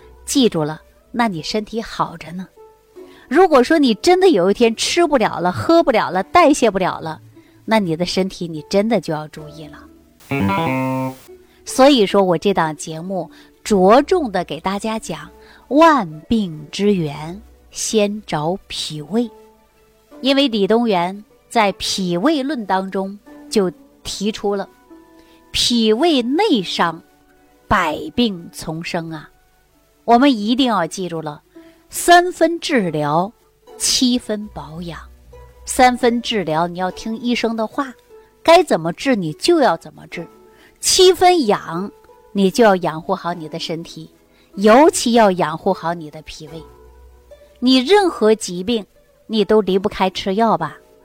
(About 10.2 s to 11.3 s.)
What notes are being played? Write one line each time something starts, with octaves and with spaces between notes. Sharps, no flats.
C#3
G2
G3
E3
C3